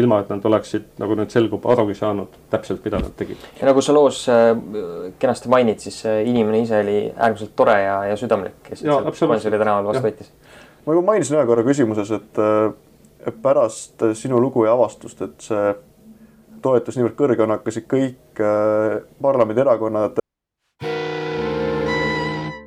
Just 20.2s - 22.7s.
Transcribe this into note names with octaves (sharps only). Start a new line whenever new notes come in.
D#3 F#4 A#4 B4
D2 A4 C5
B5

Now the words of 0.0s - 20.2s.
ilma et nad oleksid, nagu nüüd selgub, arugi saanud täpselt, mida nad tegid. ja nagu sa loos äh, kenasti mainid, siis see inimene ise oli äärmiselt tore ja, ja südamlik, kes Gonsiori tänaval vastu võttis. ma juba mainisin ühe korra küsimuses, et pärast sinu lugu ja avastust, et see toetus niivõrd kõrge on, hakkasid kõik äh, parlamendierakonnad